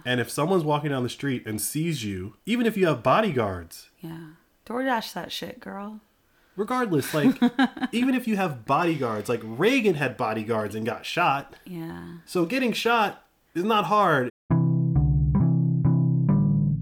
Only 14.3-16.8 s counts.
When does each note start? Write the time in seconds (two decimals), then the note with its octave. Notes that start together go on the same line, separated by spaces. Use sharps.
14.51 C3 E3
14.95 C2 D3
15.35 G3
15.40 C3 E3
15.85 C3 E3
16.29 A1 D3 G3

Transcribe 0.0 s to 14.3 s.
And if someone's walking down the street and sees you, even if you have bodyguards, Yeah. DoorDash that shit, girl. regardless, like, even if you have bodyguards, like Reagan had bodyguards and got shot. Yeah. So getting shot is not hard.